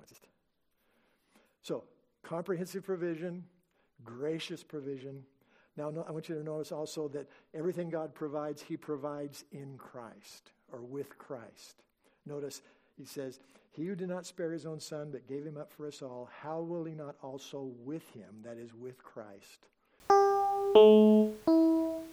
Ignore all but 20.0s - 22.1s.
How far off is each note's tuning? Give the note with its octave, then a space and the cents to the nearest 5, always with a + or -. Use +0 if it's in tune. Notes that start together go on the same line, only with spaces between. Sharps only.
G4 +25
A3 -45
E4 -25